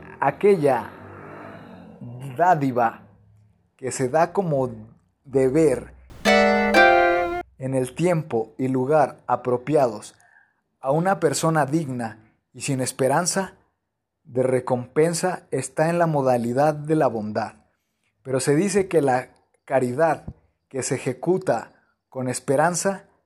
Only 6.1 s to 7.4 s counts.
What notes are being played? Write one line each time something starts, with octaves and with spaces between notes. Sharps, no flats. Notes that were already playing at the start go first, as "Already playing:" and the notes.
G#3 D4 A#4 D5 E5 F#5
F4 G4 C5 E5 G5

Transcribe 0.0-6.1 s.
aquella dádiva que se da como deber